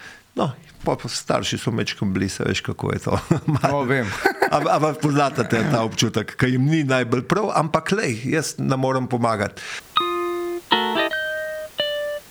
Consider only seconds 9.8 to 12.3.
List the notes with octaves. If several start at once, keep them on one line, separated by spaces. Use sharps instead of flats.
F4 D#6
A3 F#4 A4 A#4
E4 G4 A4 D#5
D#5 G6
D5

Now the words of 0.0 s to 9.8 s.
No, pa, starši so mečkam bili, se veš, kako je to. No, vem. Ampak poznate ta občutek, ki jim ni najbolj prav, ampak le, jaz ne morem pomagati.